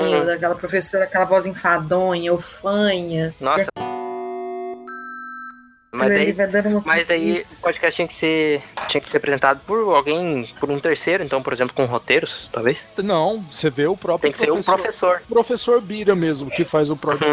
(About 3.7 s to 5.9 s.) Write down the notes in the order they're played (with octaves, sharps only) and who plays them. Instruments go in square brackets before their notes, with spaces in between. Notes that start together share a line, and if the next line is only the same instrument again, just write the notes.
[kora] B3 D4 [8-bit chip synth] F#4 F5
[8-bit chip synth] E6 G6